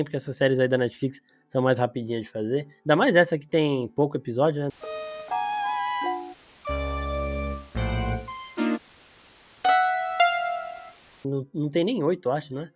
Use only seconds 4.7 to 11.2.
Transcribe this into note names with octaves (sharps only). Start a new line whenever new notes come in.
A4 D#5
F#5 G#5 A#5 D6
B5
D4 F4 F#5
C#2 D5 D6
A#1 A2 C5 F#5 D7
C6
A#3 D4 D#4 F4
E5 F#5
F5